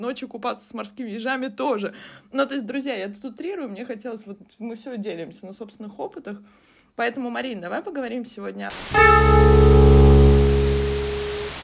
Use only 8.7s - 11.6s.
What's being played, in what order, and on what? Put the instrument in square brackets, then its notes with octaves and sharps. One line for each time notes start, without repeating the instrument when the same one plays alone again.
[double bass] C#2 [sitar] G#4 A4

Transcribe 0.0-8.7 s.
ночью, купаться с морскими ежами тоже. Ну, то есть, друзья, я тут утрирую, мне хотелось, вот мы все делимся на собственных опытах, Поэтому, Марин, давай поговорим сегодня